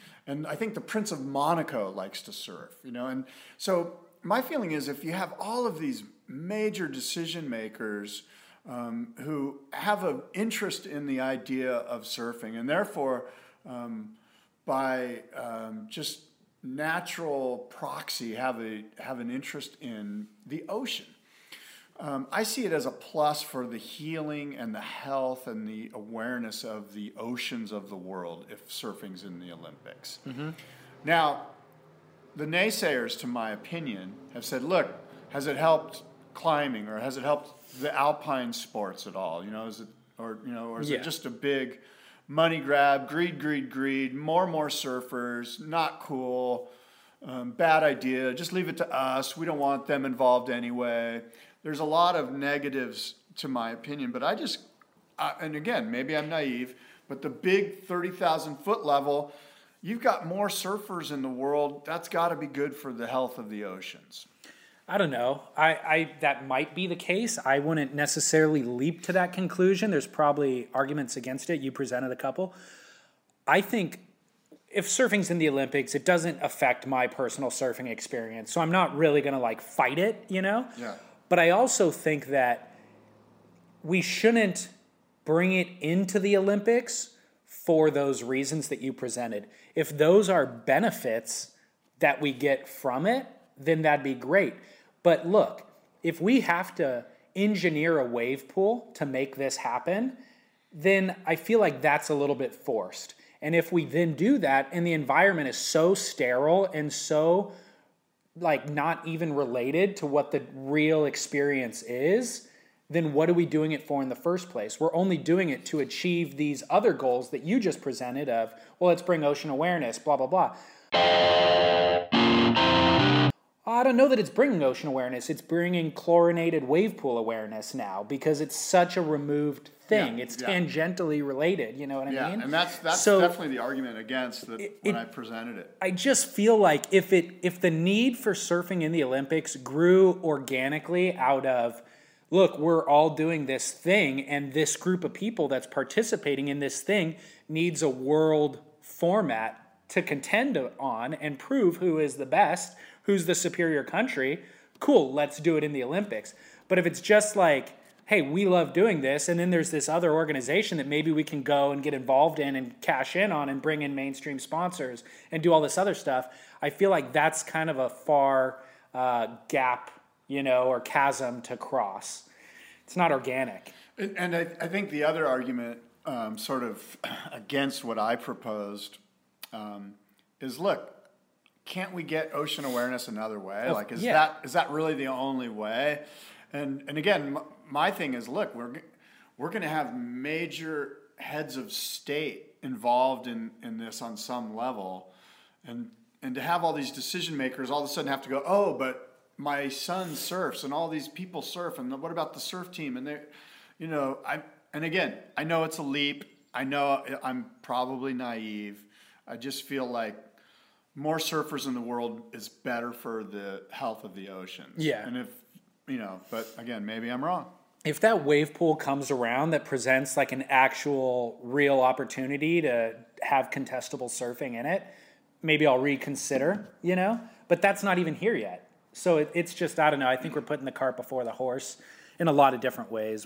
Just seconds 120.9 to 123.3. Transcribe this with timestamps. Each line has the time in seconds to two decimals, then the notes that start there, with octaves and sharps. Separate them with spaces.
120.94 A4 C5 D#5 F5 G5
122.13 A#3 C#4 F4 A#4
122.56 F2 C4 E4 C5 A#5
122.98 C3 D4 G4